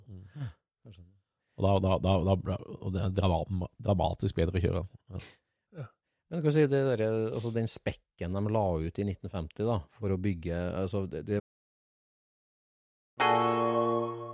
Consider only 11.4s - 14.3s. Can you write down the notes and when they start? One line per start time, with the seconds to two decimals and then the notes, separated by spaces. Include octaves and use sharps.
13.20 A#2 F#4 G#4 A4 D5 C#6